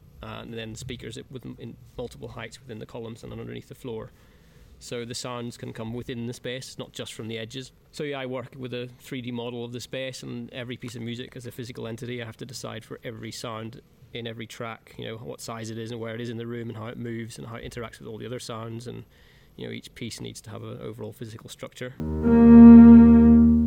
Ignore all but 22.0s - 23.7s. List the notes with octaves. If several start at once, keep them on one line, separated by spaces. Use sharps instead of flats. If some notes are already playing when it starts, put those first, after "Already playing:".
Already playing: D#2
A#3